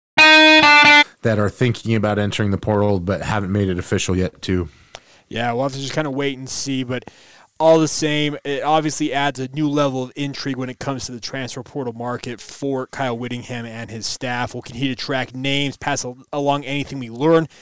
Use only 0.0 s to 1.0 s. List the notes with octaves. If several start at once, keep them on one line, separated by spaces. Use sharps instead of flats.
D#4
D4
D4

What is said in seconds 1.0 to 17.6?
that are thinking about entering the portal but haven't made it official yet, too. Yeah, we'll have to just kind of wait and see. But all the same, it obviously adds a new level of intrigue when it comes to the transfer portal market for Kyle Whittingham and his staff. We'll continue to track names, pass along anything we learn